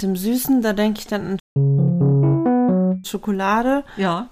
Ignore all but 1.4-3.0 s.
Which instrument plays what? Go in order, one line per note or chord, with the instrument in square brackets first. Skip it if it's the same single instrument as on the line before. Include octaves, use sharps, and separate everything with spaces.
[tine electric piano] C#3
F3
C#3
E4
B3
F#3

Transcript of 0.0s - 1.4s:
dem Süßen, da denke ich dann an